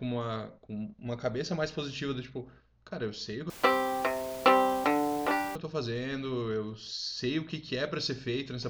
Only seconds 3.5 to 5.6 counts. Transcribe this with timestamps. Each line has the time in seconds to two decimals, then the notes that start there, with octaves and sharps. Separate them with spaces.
3.63 G3 C4 G4
4.05 C3
4.46 G3 C4 G4
4.86 D3
5.26 G3 D4 G4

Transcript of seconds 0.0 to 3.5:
com uma, com uma cabeça mais positiva do tipo, cara, eu sei o que